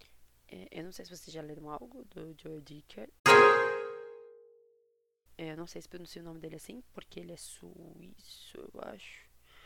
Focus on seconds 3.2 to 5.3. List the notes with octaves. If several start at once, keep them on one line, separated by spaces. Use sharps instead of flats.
G#4 A#4 C5 C#5 G5 G#5